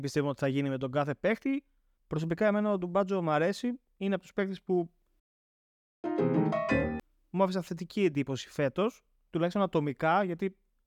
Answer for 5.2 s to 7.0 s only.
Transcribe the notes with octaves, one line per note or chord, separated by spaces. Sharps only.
D#4 F4
C3 E3 B3 G#4 C5
D#3 E3 G#3 A3 D#4
D#5 E5 C#6
D#1 C#4 C5 A6 B6 D#7
D#2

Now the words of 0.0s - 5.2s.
πιστεύουμε ότι θα γίνει με τον κάθε παίχτη. Προσωπικά, εμένα ο Οντουμπάτζο μου αρέσει. Είναι από τους παίχτε που